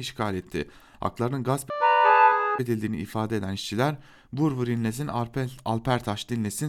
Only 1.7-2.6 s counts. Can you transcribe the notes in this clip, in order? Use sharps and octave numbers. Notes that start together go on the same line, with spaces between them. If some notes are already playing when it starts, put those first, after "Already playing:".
Already playing: D5
B4 A#5
G#4 A5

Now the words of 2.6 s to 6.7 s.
edildiğini ifade eden işçiler vur vur inlesin Alper, Alper Taş dinlesin